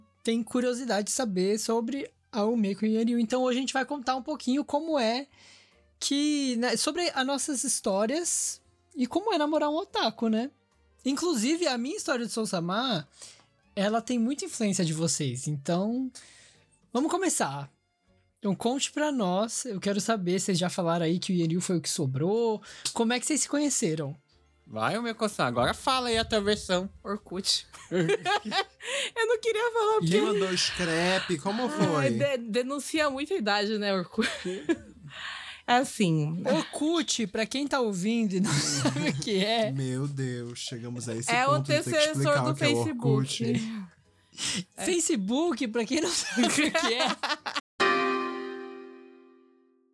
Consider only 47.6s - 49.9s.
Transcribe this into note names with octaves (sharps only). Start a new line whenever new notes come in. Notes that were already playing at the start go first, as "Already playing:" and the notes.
C4 F4 G4 D#5